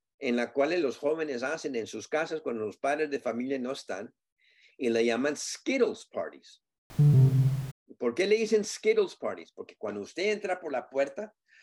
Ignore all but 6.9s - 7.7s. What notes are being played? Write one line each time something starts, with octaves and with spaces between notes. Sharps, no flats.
D3
C3